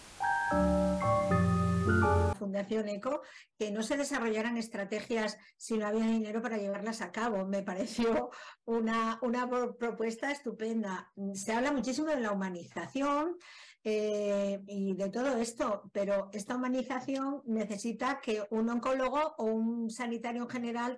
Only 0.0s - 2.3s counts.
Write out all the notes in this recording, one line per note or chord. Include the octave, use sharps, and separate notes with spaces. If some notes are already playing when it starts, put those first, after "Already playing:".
G5 G#5 A#5 G6 G#6
D2 F#3 D4 D5 E6
A2 D5 G5 C#6 C7
F#2 A#2 F3 G4 D#6 A6
F#2 A3 F4 A4 F6 F#6
F2 G#4 D5 G#5 A5 D6